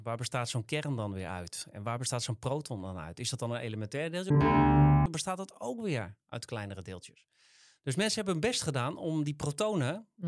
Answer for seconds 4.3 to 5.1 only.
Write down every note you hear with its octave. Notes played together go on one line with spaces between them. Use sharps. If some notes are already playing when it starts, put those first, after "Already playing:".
Already playing: D3 B3 D4 G4 A4
D2